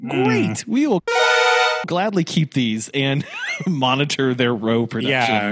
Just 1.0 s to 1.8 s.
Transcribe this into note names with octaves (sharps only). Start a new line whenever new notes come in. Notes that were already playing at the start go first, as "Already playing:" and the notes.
A#4 B4 D#5 F#5 A5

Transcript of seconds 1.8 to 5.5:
gladly keep these and monitor their roe production. Yeah,